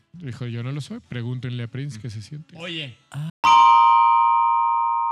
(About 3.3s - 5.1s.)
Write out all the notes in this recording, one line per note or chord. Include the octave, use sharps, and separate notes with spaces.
A#5 C6 D#6 D7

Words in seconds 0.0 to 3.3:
Dijo, yo no lo soy. Pregúntenle a Prince qué se siente. Oye,